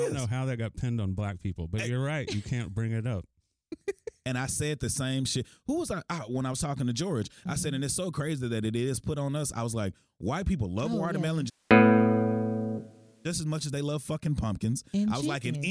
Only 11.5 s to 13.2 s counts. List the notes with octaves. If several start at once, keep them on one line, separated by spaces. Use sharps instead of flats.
A2 B3